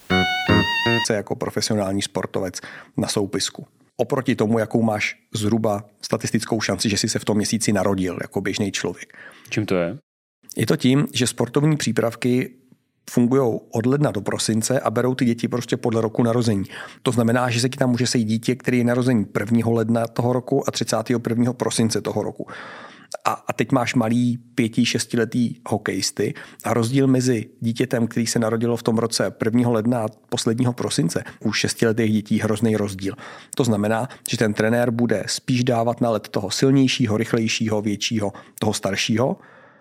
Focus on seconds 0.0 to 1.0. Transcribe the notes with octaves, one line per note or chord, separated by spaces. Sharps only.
F#2 F#5
F2 G#2 A#5
A#2